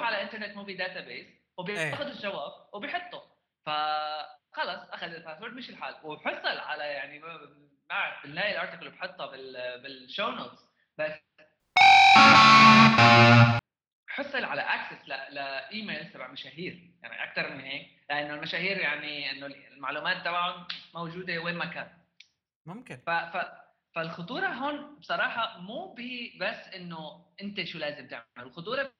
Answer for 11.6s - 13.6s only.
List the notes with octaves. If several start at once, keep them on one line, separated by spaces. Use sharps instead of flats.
F#5 G5
A3 C#4
C#2 A3
A#2